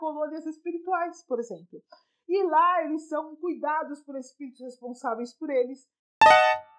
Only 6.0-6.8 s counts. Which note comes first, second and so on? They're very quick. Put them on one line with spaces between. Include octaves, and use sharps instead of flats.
A5 D#5 F#5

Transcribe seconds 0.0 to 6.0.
colônias espirituais, por exemplo. E lá eles são cuidados por espíritos responsáveis por eles.